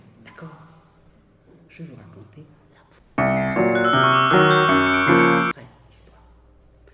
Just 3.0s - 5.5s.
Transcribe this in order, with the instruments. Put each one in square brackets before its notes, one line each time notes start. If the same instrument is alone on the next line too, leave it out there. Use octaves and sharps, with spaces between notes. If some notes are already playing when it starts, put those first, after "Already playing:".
[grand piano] C2 [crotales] C#7
[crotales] C7
[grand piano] A#2 F#3
[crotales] F#6
E6
[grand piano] C3 [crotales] F6
[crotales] C#6
D6
[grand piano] D#3 F#3 [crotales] F#6
[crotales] G6
[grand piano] F#2 [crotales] C#7
[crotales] C#7
D7
[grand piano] C#3 F3 A#3 [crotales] C7
[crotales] C#7